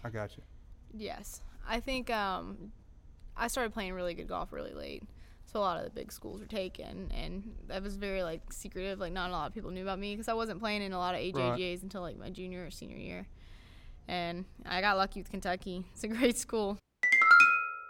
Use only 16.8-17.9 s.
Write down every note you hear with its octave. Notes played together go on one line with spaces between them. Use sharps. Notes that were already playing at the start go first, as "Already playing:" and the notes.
B6
C7
E6
F6
D#7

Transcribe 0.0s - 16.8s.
I got you. Yes, I think um, I started playing really good golf really late, so a lot of the big schools were taken, and that was very like secretive. Like not a lot of people knew about me because I wasn't playing in a lot of AJGAs until like my junior or senior year, and I got lucky with Kentucky. It's a great school.